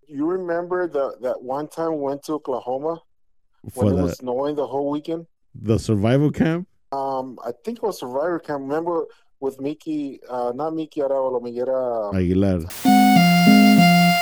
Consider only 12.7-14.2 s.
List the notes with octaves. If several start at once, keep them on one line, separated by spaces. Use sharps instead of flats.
G#3 C4 F#5
F3 F5
G#3 C4
F3 F5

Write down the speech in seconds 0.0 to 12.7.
You remember that that one time we went to Oklahoma For when it was snowing the whole weekend? the survival camp? Um, I think it was Survivor Camp. Remember with Mickey? Uh, not Mickey Arevalo, Miguel Aguilar.